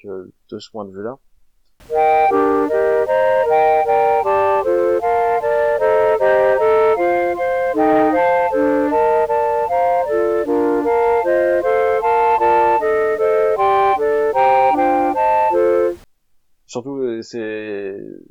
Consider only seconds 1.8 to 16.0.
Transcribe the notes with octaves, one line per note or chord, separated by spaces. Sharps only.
A#4 D#5 G5
D4 G4 A#4
G4 A#4 D#5
C5 D#5 A#5
A#4 D#5 G5
A#4 D5 G5 A#5
G4 D5 A5 C6
F4 A4 C5
A#4 F5 A5 C6
A#4 D5 A5
A4 C5 D#5 A#5
G4 C5 D#5 A#5
A4 D#5 A#5
F4 C5 F5
C5 F5 C6
D#4 A4 D#5 G5
C5 F5 A5
D4 A4 C5
A#4 D#5 A5
A#4 D5 A5
C5 F5 A#5
F4 A4 D5
D4 F4 A#4
A#4 F5 A5
F4 C5 D#5
A4 C5 F5 C6
A#4 F5 A5 C6
F4 A#4 D5 A5
D4 A4 D#5
A4 C5 D#5
G4 D5 G5 C6
D4 A4 D5
G4 C5 G5 A#5
D4 F4 C5 G5
C5 D#5 A5
F4 A4 C5